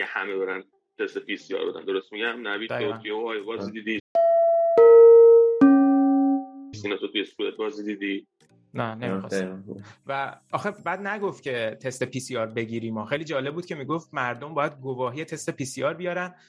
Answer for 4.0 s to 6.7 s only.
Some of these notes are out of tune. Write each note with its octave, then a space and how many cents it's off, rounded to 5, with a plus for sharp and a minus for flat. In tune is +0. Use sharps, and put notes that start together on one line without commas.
E5 +30
A#4 -15
C#4 -10